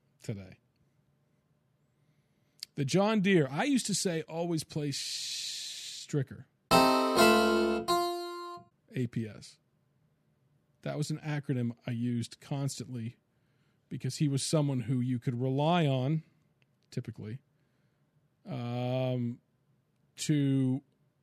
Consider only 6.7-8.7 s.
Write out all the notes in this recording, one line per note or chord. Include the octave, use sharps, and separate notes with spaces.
C4 D#4 E4 G4 A4
C#2 A3 F4 F5 A5 B5
F4